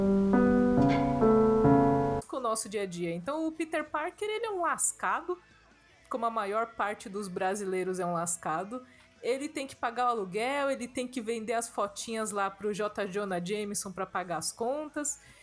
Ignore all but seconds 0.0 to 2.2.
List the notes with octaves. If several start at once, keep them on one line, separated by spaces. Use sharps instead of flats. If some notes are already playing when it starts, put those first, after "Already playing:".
Already playing: G3
B3
C#3
A3
C#3